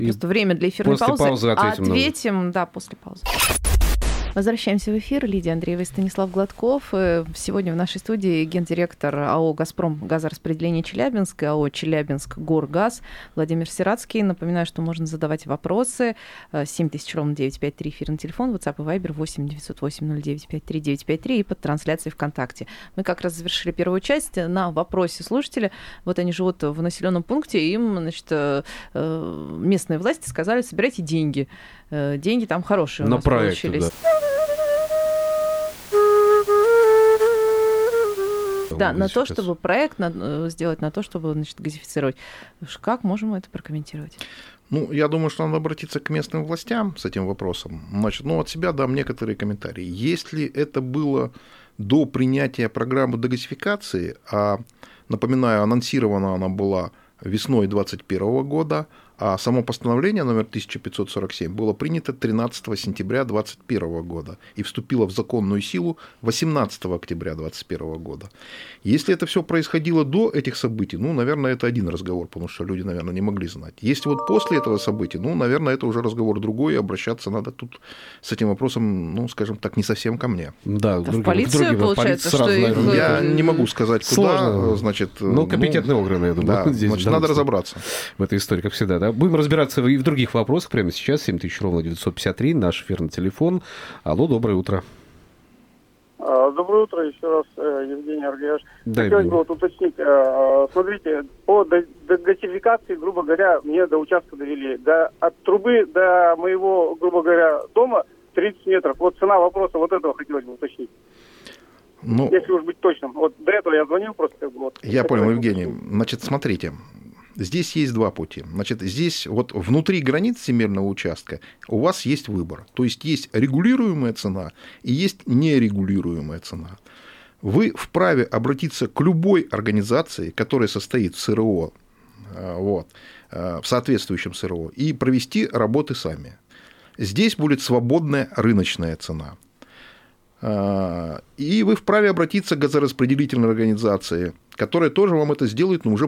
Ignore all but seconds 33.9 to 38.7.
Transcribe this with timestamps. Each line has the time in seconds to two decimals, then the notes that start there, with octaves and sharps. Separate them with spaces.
34.04 E5
34.12 D#5
34.21 D5
34.29 C#5
34.38 D#5
34.47 D5
34.57 D#5
34.65 D5
34.77 D#5
34.89 D#5
35.92 G#4
36.47 G#4
36.65 A#4
36.83 A4
37.19 A4
37.26 A#4
37.34 A4
37.87 B4
37.91 A#4
38.04 G#4
38.16 G4
38.27 G#4
38.46 G4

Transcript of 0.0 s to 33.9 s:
И Просто время для эфирной после паузы. паузы ответим на- Ответим, да, после паузы. Возвращаемся в эфир. Лидия Андреева и Станислав Гладков. Э, Сегодня в нашей студии гендиректор АО «Газпром» газораспределение Челябинск и АО «Челябинск Горгаз» Владимир Сирацкий. Напоминаю, что можно задавать вопросы. Э, 7000 ровно 953 эфирный телефон, WhatsApp и Viber 8 908 0953 953 и под трансляцией ВКонтакте. Мы как раз завершили первую часть на вопросе слушателя. Вот они живут в населенном пункте, им, значит, э, э, местные власти сказали, собирайте деньги. Э, Деньги там хорошие у На нас проекты, получились.